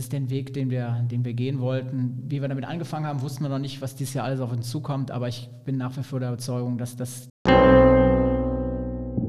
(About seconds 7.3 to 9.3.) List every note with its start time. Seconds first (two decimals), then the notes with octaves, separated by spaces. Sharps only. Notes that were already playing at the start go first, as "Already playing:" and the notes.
7.45 B1 B2 C4